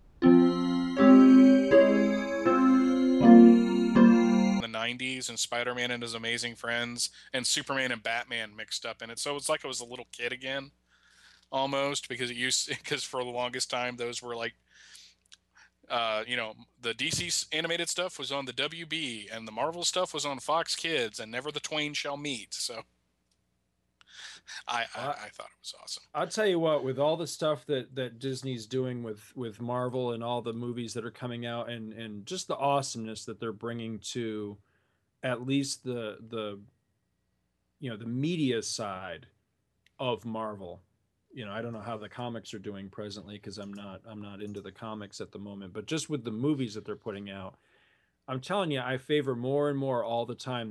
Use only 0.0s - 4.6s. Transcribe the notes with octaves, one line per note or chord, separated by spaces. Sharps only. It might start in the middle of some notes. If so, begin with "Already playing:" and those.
F3 C4 F4
G#3 C4 G4 C#5
G#3 E4 G#4 C#5
C4 F4 C5
G3 A#3 F4
G3 A#3 F4 C5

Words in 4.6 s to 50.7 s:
the 90s and Spider Man and his amazing friends and Superman and Batman mixed up in it. So it was like I was a little kid again almost because it used because for the longest time those were like uh, you know, the DC animated stuff was on the WB, and the Marvel stuff was on Fox Kids, and never the twain shall meet. So, I I, uh, I thought it was awesome. I'll tell you what, with all the stuff that that Disney's doing with with Marvel and all the movies that are coming out, and and just the awesomeness that they're bringing to at least the the you know the media side of Marvel. You know, I don't know how the comics are doing presently because I'm not I'm not into the comics at the moment, but just with the movies that they're putting out, I'm telling you, I favor more and more all the time